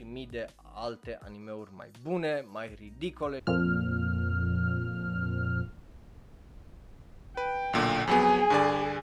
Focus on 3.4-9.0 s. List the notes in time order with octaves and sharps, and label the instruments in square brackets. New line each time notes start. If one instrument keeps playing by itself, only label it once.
[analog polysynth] F2 A#2 F3 F6
[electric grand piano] B4 [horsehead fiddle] G5
[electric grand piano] B1 A#2 D3
[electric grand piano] F2 F#3 B3 [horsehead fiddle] G#4 G#5
[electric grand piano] G2 D3 D5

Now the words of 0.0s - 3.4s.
mii de alte animeuri mai bune, mai ridicole